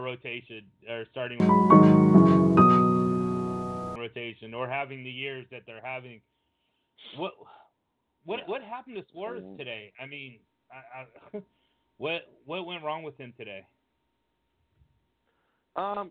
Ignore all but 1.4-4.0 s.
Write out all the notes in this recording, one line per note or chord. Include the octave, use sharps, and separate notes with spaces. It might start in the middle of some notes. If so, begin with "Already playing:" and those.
Already playing: G#2 F#3
B5
G#2 D#3 F#3 C#6
F#2 C#3 E3
B2 F#3 D#6